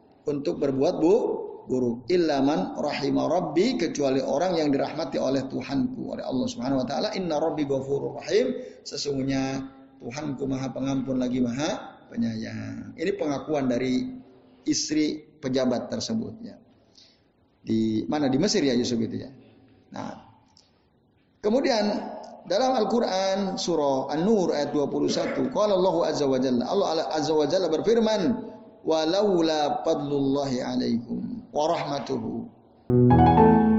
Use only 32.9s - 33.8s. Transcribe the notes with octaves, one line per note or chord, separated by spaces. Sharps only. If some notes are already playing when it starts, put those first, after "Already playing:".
Already playing: B2
E2 G#5
F#5
G#5
A3 A5